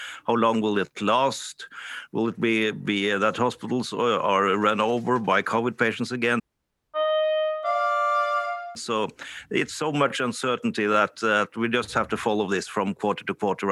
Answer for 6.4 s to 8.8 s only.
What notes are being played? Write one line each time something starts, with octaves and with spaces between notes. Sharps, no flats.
D#5
D5 F5